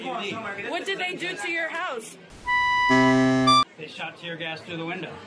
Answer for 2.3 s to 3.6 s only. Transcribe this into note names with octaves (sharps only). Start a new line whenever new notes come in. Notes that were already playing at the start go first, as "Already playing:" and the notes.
B5
C3
D6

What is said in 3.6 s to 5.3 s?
They shot tear gas through the window.